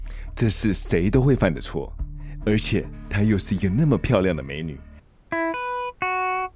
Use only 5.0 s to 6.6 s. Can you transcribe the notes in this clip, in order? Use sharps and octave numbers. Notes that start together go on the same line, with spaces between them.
E4
B4
F#4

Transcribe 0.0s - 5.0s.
这是谁都会犯的错，而且她又是一个那么漂亮的美女，